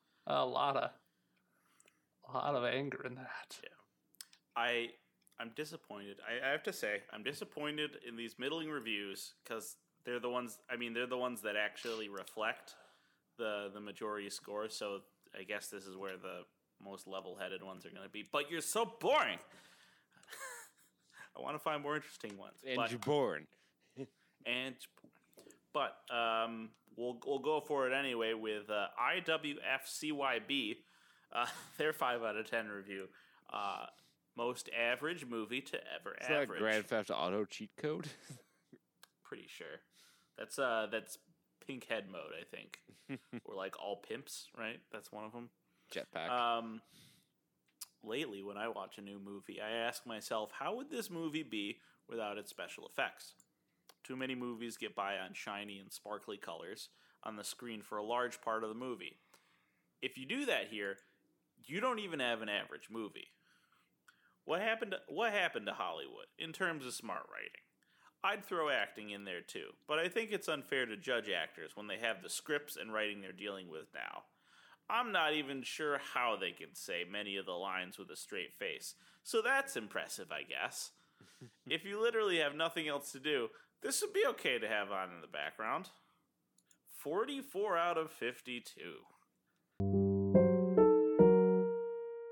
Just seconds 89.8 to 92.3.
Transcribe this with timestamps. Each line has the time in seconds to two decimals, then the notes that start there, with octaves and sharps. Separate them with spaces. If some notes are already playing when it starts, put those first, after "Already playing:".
Already playing: G2
89.93 G3
90.34 F#3 C5
90.77 D#4 A4
91.19 F#3 A#4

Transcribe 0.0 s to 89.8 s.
A lot of, a lot of anger in that. Yeah. I I'm disappointed. I, I have to say I'm disappointed in these middling reviews because they're the ones. I mean, they're the ones that actually reflect the the majority score. So I guess this is where the most level-headed ones are going to be. But you're so boring. I want to find more interesting ones. And but, you're born. and but um, we'll we'll go for it anyway with uh, IWFCYB. Uh, their five out of ten review. Uh, most average movie to ever Is that average. Grand Theft Auto cheat code? Pretty sure. That's uh that's pink head mode, I think. or like all pimps, right? That's one of them. Jetpack. Um lately when I watch a new movie, I ask myself, how would this movie be without its special effects? Too many movies get by on shiny and sparkly colors on the screen for a large part of the movie. If you do that here, you don't even have an average movie. What happened to, what happened to Hollywood in terms of smart writing? I'd throw acting in there too, but I think it's unfair to judge actors when they have the scripts and writing they're dealing with now. I'm not even sure how they can say many of the lines with a straight face, so that's impressive, I guess. if you literally have nothing else to do, this would be okay to have on in the background. 44 out of 52.